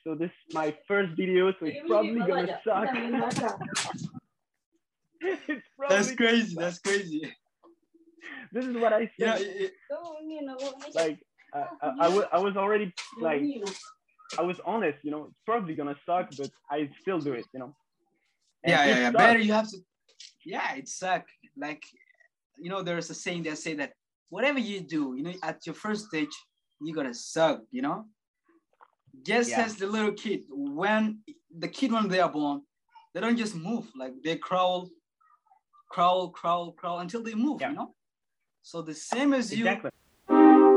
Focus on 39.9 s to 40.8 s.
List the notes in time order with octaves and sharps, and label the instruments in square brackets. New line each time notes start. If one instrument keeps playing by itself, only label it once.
[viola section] C4 D#4 G4